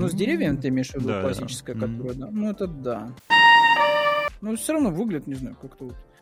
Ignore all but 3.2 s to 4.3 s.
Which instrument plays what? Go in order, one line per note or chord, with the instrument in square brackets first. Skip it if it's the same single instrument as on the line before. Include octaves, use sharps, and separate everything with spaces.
[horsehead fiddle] A#5
D5